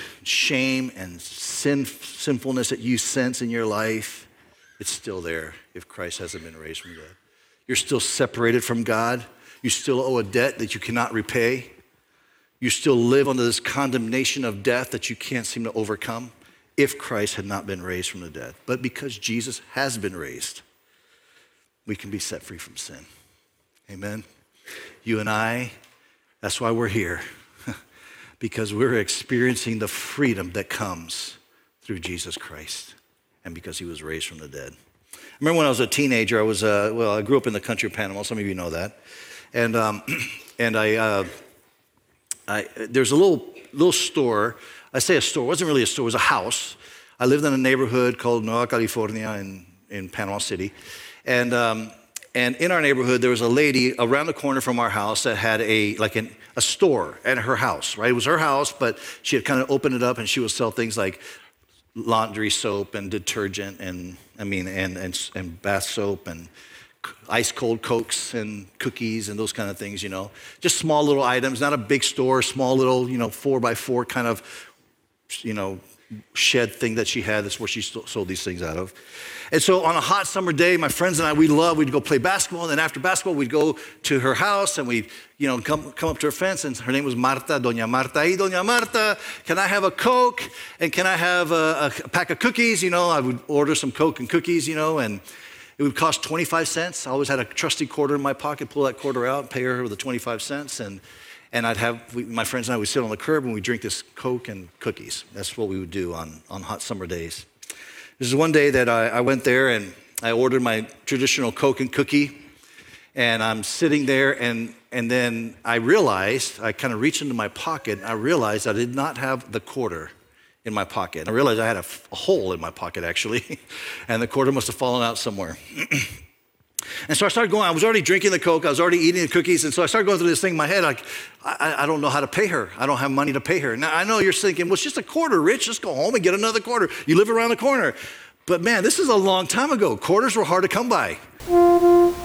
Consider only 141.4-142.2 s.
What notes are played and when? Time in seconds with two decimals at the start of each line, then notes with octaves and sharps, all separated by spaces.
141.50 F4
141.80 F4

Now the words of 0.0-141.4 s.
shame, and sin, sinfulness that you sense in your life, it's still there if Christ hasn't been raised from the dead. You're still separated from God. You still owe a debt that you cannot repay. You still live under this condemnation of death that you can't seem to overcome if Christ had not been raised from the dead. But because Jesus has been raised, we can be set free from sin. Amen. You and I, that's why we're here because we're experiencing the freedom that comes through Jesus Christ and because he was raised from the dead. I remember when I was a teenager, I was, uh, well, I grew up in the country of Panama. Some of you know that. And, um, and I, uh, I, there's a little, little store. I say a store, it wasn't really a store, it was a house. I lived in a neighborhood called Nueva California in, in Panama City. And, um, and in our neighborhood, there was a lady around the corner from our house that had a, like an, a store at her house, right? It was her house, but she had kind of opened it up and she would sell things like laundry soap and detergent and, I mean, and, and, and bath soap and ice cold cokes and cookies and those kind of things, you know. Just small little items, not a big store, small little, you know, four by four kind of, you know, shed thing that she had. That's where she sold these things out of. And so on a hot summer day, my friends and I, we love, we'd go play basketball. And then after basketball, we'd go to her house and we'd, you know, come, come up to her fence. And her name was Marta, Doña Marta. Hey, Doña Marta, can I have a Coke? And can I have a, a pack of cookies? You know, I would order some Coke and cookies, you know, and it would cost 25 cents. I always had a trusty quarter in my pocket, pull that quarter out, pay her with the 25 cents. And and I'd have we, my friends and I would sit on the curb and we'd drink this Coke and cookies. That's what we would do on, on hot summer days. This is one day that I, I went there and I ordered my traditional Coke and cookie. And I'm sitting there, and, and then I realized, I kind of reached into my pocket, and I realized I did not have the quarter in my pocket. I realized I had a, a hole in my pocket actually, and the quarter must have fallen out somewhere. and so I started going, I was already drinking the Coke, I was already eating the cookies, and so I started going through this thing in my head like, I, I don't know how to pay her. I don't have money to pay her. Now I know you're thinking, well, it's just a quarter, Rich, just go home and get another quarter. You live around the corner. But man, this is a long time ago. Quarters were hard to come by